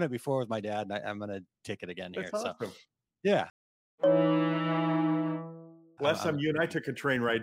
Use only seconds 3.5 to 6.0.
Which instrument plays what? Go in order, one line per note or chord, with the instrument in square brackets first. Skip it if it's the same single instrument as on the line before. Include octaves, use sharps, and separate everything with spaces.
[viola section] E3 [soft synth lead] D#4 [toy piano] C#5